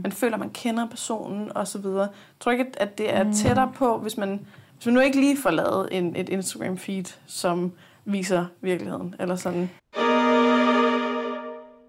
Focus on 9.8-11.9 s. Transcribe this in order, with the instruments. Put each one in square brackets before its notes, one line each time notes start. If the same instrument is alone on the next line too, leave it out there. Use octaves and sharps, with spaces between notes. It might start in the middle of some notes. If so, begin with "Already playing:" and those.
[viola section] B3 G#4 A#4 D5 D#5